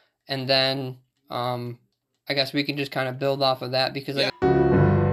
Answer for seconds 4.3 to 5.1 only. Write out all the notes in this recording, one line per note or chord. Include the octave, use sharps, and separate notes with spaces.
C#2 C#3 F3 F#4
G1 G2 D3 F3